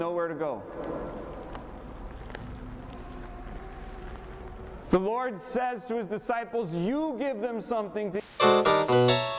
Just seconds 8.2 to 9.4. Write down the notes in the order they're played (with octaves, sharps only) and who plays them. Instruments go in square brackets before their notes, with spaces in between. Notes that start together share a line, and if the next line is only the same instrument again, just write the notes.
[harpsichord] G#3 F#4 A4 C5 D5
D#3 G3 D4 D#4 A#4
B2 B4
C#5 E5 A5 A#5 C#6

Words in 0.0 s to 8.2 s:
nowhere to go. The Lord says to his disciples, You give them something to